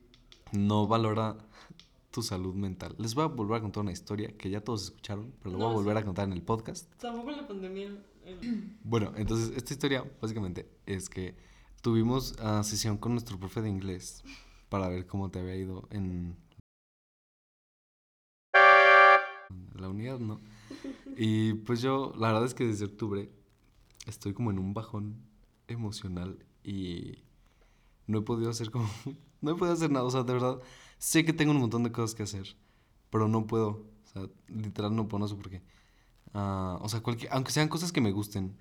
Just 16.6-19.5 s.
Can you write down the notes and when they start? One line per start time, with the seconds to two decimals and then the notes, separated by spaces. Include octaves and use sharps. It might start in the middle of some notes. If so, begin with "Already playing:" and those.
18.54 G4 C#5 D5 F5 G5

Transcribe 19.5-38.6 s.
la unidad, ¿no? Y pues yo, la verdad es que desde octubre estoy como en un bajón emocional y no he podido hacer como, no he podido hacer nada, o sea, de verdad, sé que tengo un montón de cosas que hacer, pero no puedo, o sea, literal no puedo, no sé por qué. Ah, o sea, cualquier, aunque sean cosas que me gusten.